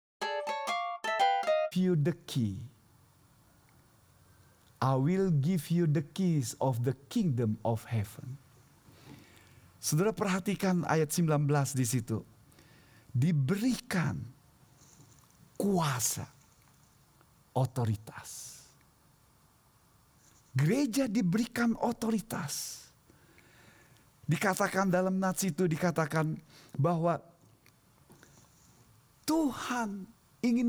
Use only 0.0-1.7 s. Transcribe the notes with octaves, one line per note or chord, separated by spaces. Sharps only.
G#4 A4 D5
C#5 A5
F5 C#6 D6
A4 E5
B4 F5 G5
D#5 F5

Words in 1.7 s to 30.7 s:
you the key. I will give you the keys of the kingdom of heaven. Saudara perhatikan ayat 19 di situ. Diberikan kuasa, otoritas. Gereja diberikan otoritas. Dikatakan dalam nats itu dikatakan bahwa Tuhan ingin